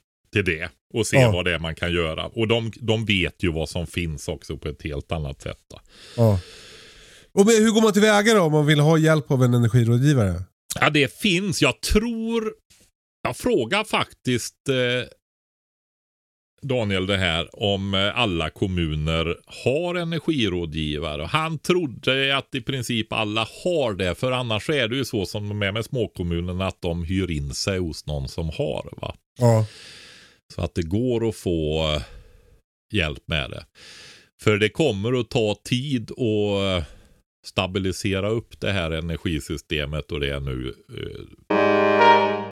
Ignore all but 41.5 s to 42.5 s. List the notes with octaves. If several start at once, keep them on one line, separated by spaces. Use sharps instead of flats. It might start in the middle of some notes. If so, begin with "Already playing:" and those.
Already playing: G#2 G3
A#4